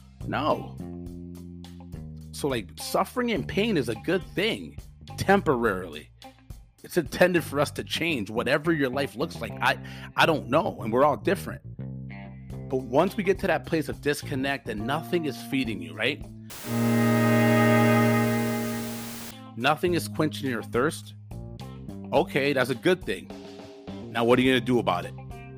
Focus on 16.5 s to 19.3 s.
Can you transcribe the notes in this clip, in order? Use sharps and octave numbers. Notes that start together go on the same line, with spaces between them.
A#2 D#4 G#4